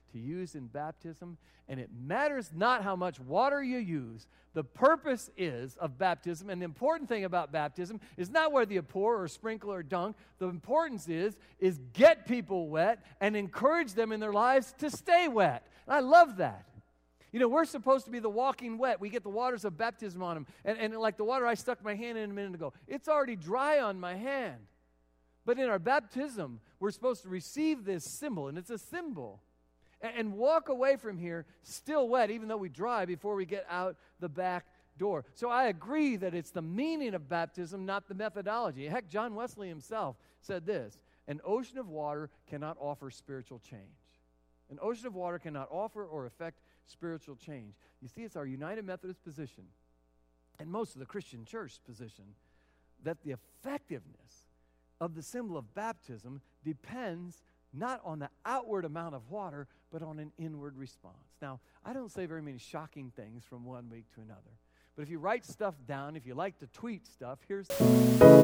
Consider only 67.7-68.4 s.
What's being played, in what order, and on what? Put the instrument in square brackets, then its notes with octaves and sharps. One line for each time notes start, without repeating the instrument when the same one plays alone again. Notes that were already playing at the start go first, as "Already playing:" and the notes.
Already playing: [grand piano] C#5
B2 A3
C#3 E3 A3 B4 D#5